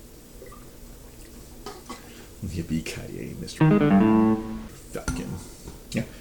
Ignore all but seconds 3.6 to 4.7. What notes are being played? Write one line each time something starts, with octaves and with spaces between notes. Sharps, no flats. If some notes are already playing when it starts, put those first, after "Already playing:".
D#3
G#3
D3
G2
A2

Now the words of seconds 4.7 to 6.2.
Falcon. Yeah,